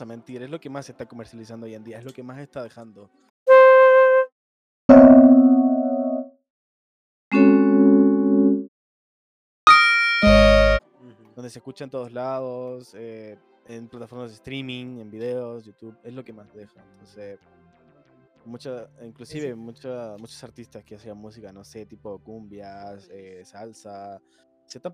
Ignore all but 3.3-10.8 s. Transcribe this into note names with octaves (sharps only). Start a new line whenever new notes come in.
C5
B3 C4 C#5 D#5 E5 F#5
G#3 C4 C#4 F#4 A4 C#5
D#6 F6 A#6 D7
G#1 G#3 C#5 D#5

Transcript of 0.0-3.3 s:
mentir? Es lo que más se está comercializando hoy en día, es lo que más está dejando.